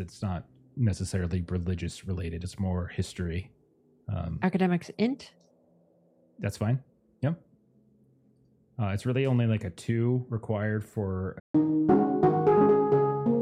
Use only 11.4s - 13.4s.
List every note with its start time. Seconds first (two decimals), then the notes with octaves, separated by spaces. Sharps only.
11.54 D#3 D#4
11.89 G#3 C#4 F#4
12.23 D#3 F#4
12.47 G#4
12.57 G#3 C#4
12.69 G#4
12.92 C#3 G#4
13.26 A#3